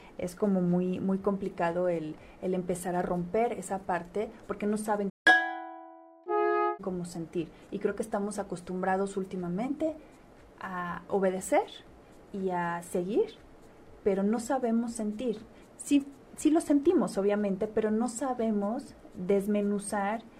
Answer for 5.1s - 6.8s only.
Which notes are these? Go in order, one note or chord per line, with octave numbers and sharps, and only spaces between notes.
E4 F#5 G5 G#6
F4 G#4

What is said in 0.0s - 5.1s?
es como muy, muy complicado el, el, empezar a romper esa parte porque no saben